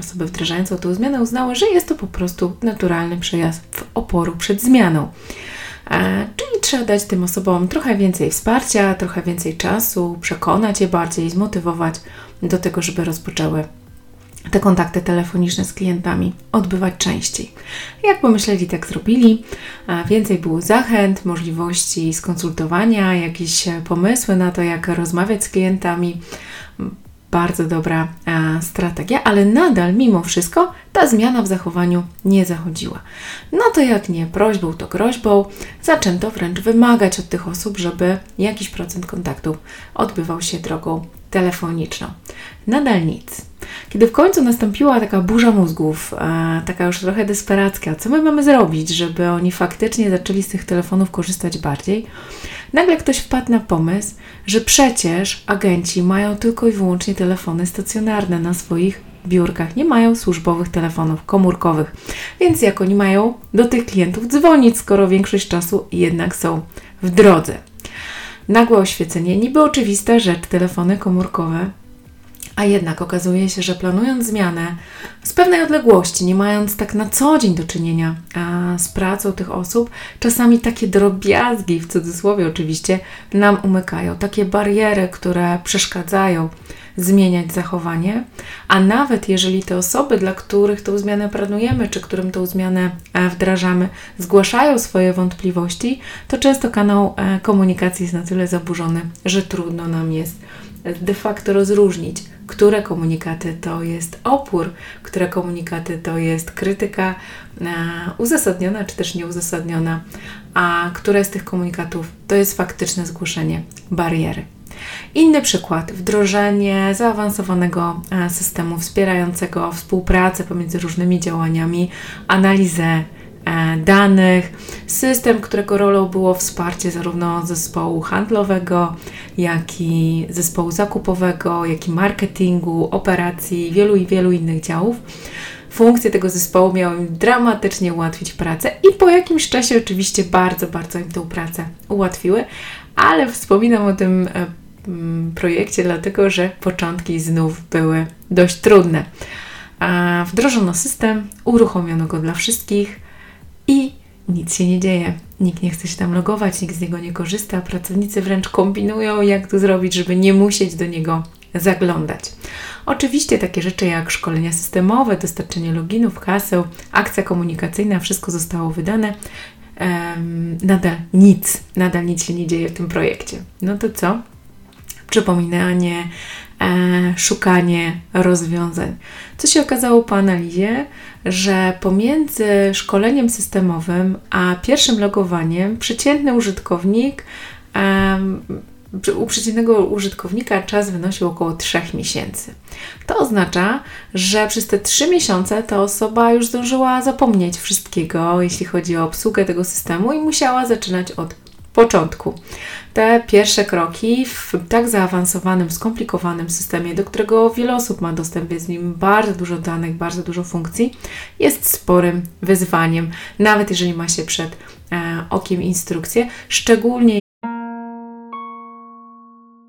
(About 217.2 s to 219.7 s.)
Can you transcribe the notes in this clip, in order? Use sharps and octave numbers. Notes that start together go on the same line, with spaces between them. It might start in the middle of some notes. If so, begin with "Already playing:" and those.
A#3
C#6